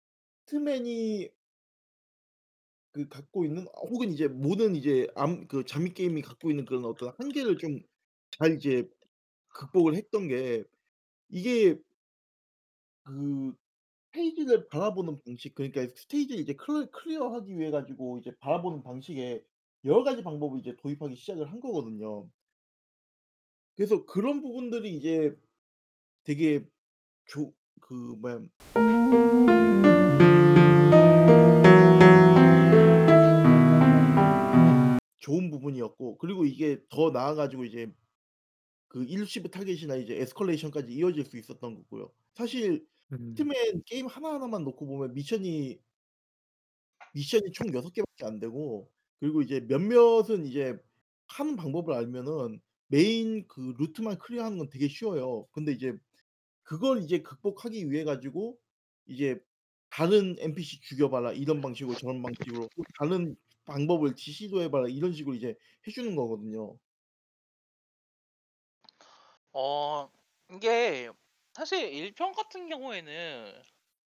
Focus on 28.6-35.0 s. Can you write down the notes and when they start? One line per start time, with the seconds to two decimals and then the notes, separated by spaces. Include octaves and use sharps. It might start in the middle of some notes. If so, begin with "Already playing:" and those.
28.76 A3 A#4
28.93 A#3
29.06 C4
29.12 A#3 B3
29.30 B3
29.48 A3 F4
29.72 G3
29.84 D4
29.90 F3
29.96 F#3
30.09 C#3
30.20 D3 F3
30.56 F3
30.92 E3 D#4
31.28 A#3
31.64 F#3
32.01 F#3
32.36 C4
32.72 A3
33.08 D#3 E4
33.44 B2
33.81 C4
34.17 G3
34.53 B2 E3
34.71 C#3